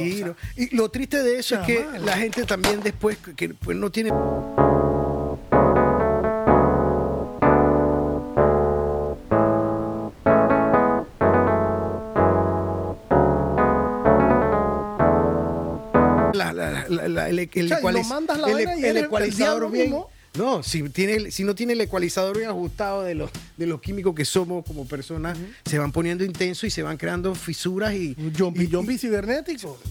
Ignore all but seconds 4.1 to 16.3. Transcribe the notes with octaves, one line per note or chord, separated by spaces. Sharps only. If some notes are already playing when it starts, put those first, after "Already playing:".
Already playing: D2 C#3 G#3 A3 C#4
D2 C#3 G#3
D2 C#3 F#3 G#3 B3
G#3 B3
A3
A3
D2 C#3 F#3 G#3 B3
D2 D3 G#3 B3 D4
D2 D3 G#3
A2 E3 G#3
A2 E3 G#3 A3 C#4
A3 C#4
G#3 B3
F#2 E3 G#3 A3
B3
A3
F#2 E3 G#3
D2 C#3 F#3
G#3 B3
D2 C#3 F#3 A3
C#4
B3
A3
G#3
E2 D3 G#3 A3
E2 D3 G#3 B3
A3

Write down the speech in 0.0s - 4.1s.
Sí, no. y lo triste de eso es que la gente también después que, pues, no tiene